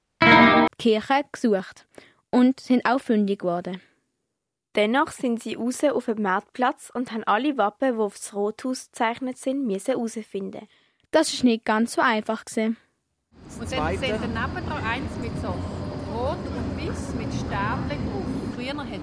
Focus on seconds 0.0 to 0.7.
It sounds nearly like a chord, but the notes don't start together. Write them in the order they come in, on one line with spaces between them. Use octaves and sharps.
E4 A#3 D#4 G4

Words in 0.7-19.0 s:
die Kirche gesucht und sind auch fündig geworden. Dennoch sind sie raus auf den Marktplatz und haben alle Wappen, die auf das Rothaus gezeichnet sind, müssen herausfinden. Das ist nicht ganz so einfach gewesen. Und dann sind daneben noch eins mit so rot weiß mit Sternen drauf. Früher hat